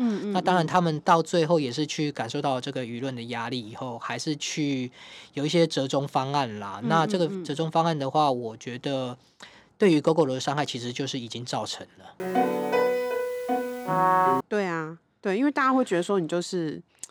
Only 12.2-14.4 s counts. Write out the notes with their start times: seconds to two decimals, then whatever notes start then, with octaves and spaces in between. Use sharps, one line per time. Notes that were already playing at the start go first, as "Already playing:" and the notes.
Already playing: C2 F#3
12.35 D3 B3
12.72 B4
13.11 B4
13.49 B3
13.87 E3 F#3
14.25 C3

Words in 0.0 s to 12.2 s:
嗯嗯。那当然，他们到最后也是去感受到这个舆论的压力以后，还是去有一些折中方案啦。那这个折中方案的话，我觉得 对于 Gogoro 的伤害其实就是已经造成了。